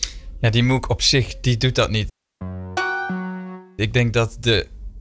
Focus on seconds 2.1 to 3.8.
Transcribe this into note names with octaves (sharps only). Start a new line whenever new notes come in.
F#2
A#3 F#4 F#5 G5
F#3